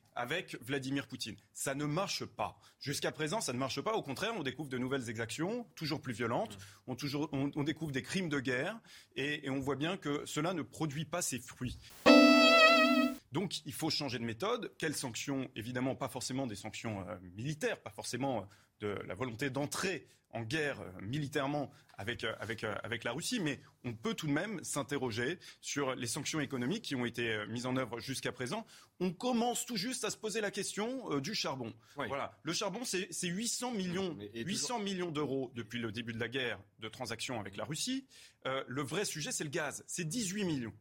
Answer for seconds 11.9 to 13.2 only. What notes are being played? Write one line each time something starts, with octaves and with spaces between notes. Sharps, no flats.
B3 C4 D4 E5